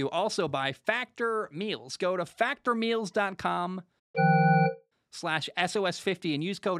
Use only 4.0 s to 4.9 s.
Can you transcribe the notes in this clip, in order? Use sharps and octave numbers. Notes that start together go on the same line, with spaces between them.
D#3 F3 G5 F#6